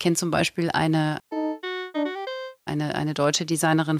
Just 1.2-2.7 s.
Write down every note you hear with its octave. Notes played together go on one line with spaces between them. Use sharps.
D#4 A4
F#4
D4 D#4
F#4
G4
C5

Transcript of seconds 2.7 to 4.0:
eine, eine deutsche Designerin,